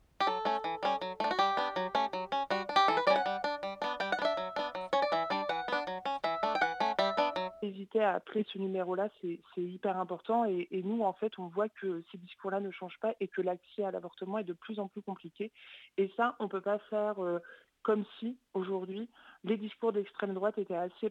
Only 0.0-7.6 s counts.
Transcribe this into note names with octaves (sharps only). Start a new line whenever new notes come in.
G4
F#3 A4
A3 C#4
E3
G3 C#4
F#3
A3 D4
F#4
G3 G4
B3 D4
F#3
A3 C#4
F#3
C#4
G3 F#4
D4
G4
E3 A4
B4
G3 C#4 D5
F#5
G3
D4
G3
B3 D4
G3 G5
F#5
B3
D4 E5
F#3
B3 D4
F#3
C#4 C#5
D5
E3 E5
G3 D4 D5
E3 F#5
B3 D4
F#3
C#4
E3 E5
A3 D4
G5
E3 F#5
A3 C#4
G3 E5
B3 D4
F#3